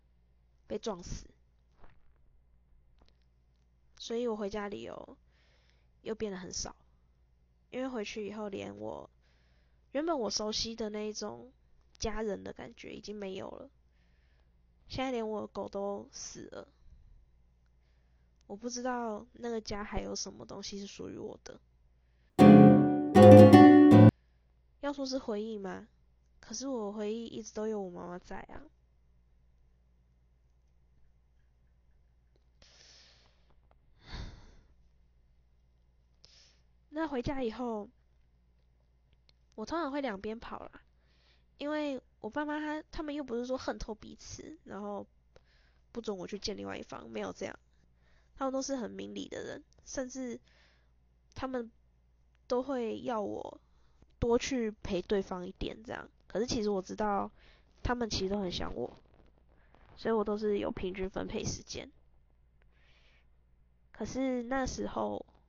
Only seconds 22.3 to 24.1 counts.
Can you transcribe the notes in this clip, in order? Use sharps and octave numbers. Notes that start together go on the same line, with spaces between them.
F2 C#3 G#3 B3 D4 F#4
G#2 G#3 B3 F#4
F4
D4
C#4 F4
D4 F#4
A2 F3 B3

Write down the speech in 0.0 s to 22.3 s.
被撞死。所以我回家理由又变得很少，因为回去以后，连我原本我熟悉的那一种家人的感觉已经没有了。现在连我的狗都死了，我不知道那个家还有什么东西是属于我的。